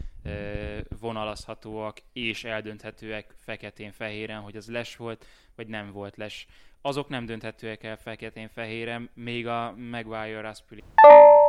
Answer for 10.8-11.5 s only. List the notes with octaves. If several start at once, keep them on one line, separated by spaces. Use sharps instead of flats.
A5
D5
A#5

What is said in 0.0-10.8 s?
ö, vonalazhatóak és eldönthetőek feketén-fehéren, hogy az les volt, vagy nem volt les. Azok nem dönthetőek el feketén-fehéren, még a Maguire